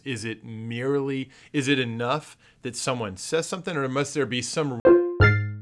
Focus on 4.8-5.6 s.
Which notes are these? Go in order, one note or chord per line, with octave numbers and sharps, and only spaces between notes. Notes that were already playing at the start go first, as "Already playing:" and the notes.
F4 C5
G#2 F6 A6 C7